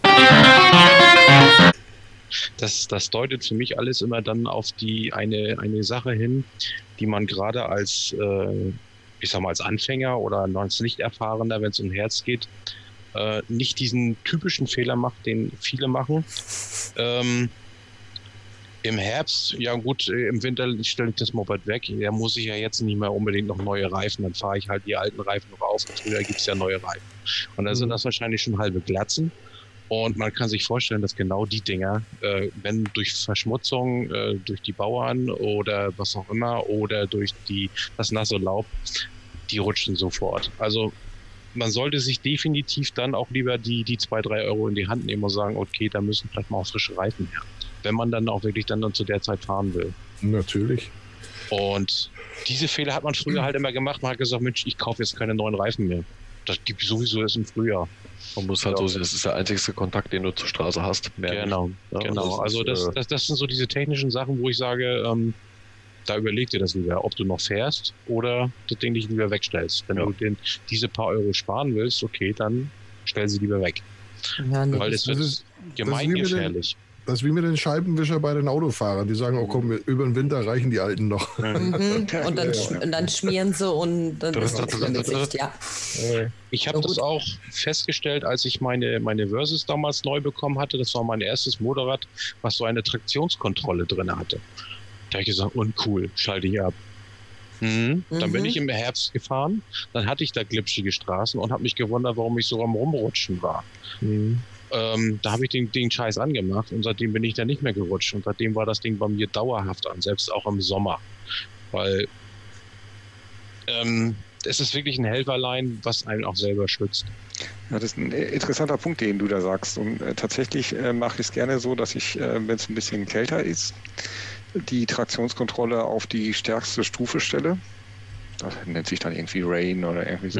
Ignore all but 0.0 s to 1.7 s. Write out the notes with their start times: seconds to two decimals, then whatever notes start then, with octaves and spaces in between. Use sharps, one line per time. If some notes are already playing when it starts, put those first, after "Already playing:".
0.05 G4
0.17 C4
0.30 D2
0.43 C4
0.57 F#4
0.73 F3
0.87 C#5
1.00 F4
1.16 C5
1.28 C#3
1.41 A#4
1.59 F2